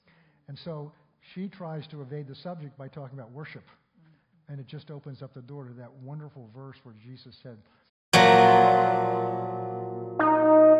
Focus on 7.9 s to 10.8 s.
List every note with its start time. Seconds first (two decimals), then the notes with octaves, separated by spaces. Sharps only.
8.13 A#2 F3 F#3
10.19 D#4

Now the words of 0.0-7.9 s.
And so she tries to evade the subject by talking about worship, Mm-hmm. and it just opens up the door to that wonderful verse where Jesus said,